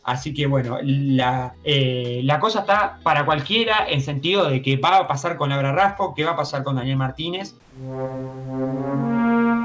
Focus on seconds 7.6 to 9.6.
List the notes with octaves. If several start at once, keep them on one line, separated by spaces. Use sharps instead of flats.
C3
C3
C#3
A#3